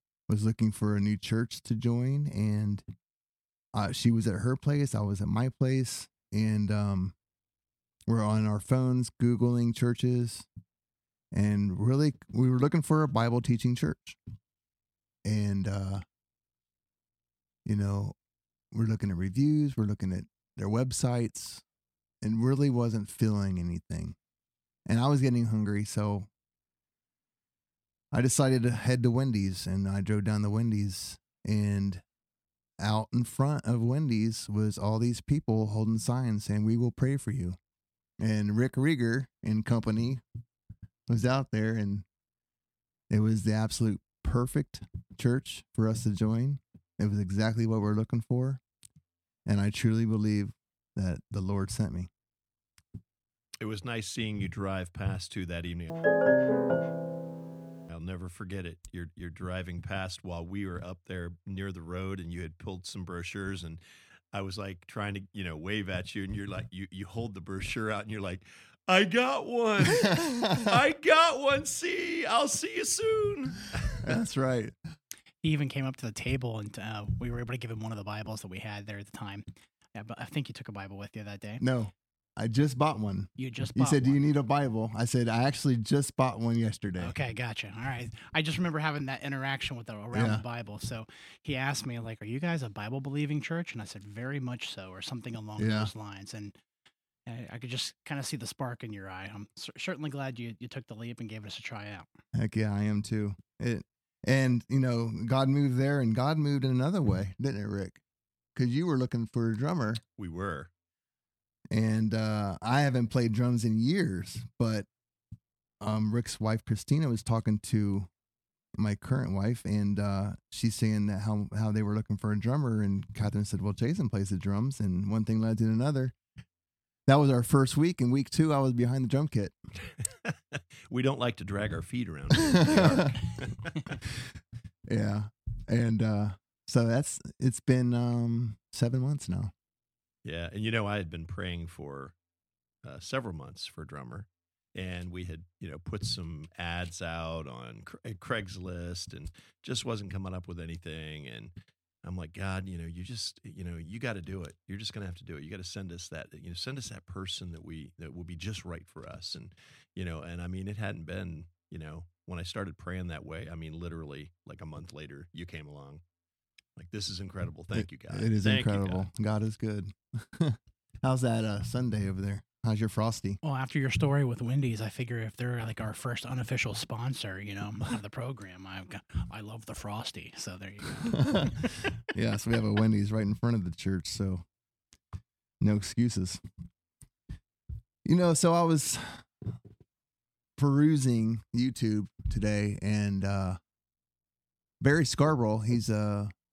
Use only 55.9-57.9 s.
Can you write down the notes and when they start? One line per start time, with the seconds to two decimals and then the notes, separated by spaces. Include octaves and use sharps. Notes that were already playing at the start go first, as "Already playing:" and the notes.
Already playing: E3
56.04 G#3 C4 G#4 D5
56.21 C5
56.26 C3 D5
56.48 G#3 B3
56.70 E3 C5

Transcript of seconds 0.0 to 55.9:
was looking for a new church to join, and uh, she was at her place. I was at my place, and um, we're on our phones googling churches, and really, we were looking for a Bible teaching church, and uh, you know, we're looking at reviews, we're looking at their websites, and really wasn't feeling anything. And I was getting hungry, so I decided to head to Wendy's and I drove down to Wendy's and out in front of Wendy's was all these people holding signs saying, We will pray for you. And Rick Rieger and company was out there and it was the absolute perfect church for us to join. It was exactly what we're looking for. And I truly believe that the Lord sent me. It was nice seeing you drive past too that evening.